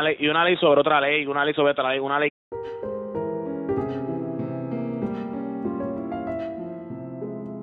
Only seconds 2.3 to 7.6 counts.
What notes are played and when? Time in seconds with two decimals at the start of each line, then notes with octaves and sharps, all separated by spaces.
2.52 G4 A#4
2.82 G#3 C5
3.14 E3 A#4
3.45 C#4
3.69 G4
3.77 C3 G#4
4.08 E3
4.39 C3
4.71 A#3
5.02 G3 G4
5.33 C#4
5.65 G3 F4
5.80 C#5
5.96 E4
6.12 F5
6.27 E4 E5
6.58 F3
6.90 C3
7.22 G#3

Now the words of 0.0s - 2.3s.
ley, y una ley sobre otra ley, y una ley sobre otra ley, una ley